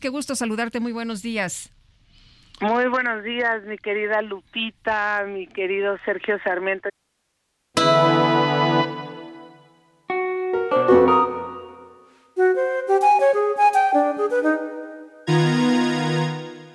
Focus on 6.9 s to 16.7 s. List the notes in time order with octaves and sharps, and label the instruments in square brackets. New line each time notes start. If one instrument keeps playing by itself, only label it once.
[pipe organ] D3 E3 B3 [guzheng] E4 [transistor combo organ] B4
[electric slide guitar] F#4
[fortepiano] A#4
[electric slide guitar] B2 D4 [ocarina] C5
[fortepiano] F2 F#4 [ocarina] B4
[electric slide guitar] A#4 [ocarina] D#6
[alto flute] F#4
C5
G4
G#5
C#5
G#4
G#5
G5
D4
G#4
B4
D#4
[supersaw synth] D#3 B3 F4 A#5 G#6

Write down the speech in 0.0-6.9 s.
Qué gusto saludarte. Muy buenos días. Muy buenos días, mi querida Lupita, mi querido Sergio Sarmiento.